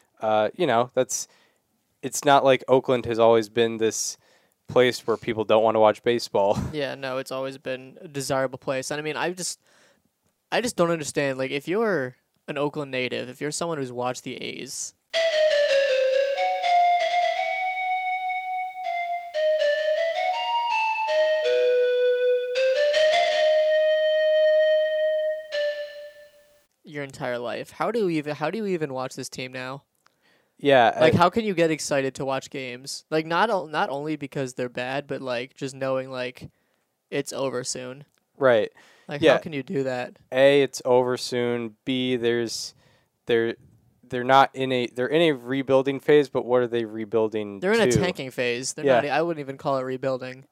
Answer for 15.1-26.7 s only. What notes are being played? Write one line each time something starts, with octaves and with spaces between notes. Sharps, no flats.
E5
D#5
D5
C#5
C5
C#5
F#5
F5
E5
F5
E5
F#5
F5
D#5
D5
D#5
E5
F#5
A#5
A5
D#5
B4
C5
D5
D#5
F5
E5
D#5
D5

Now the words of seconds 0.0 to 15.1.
Uh, you know, that's it's not like Oakland has always been this place where people don't want to watch baseball. Yeah, no, it's always been a desirable place. And I mean, I just I just don't understand like if you're an Oakland native, if you're someone who's watched the A's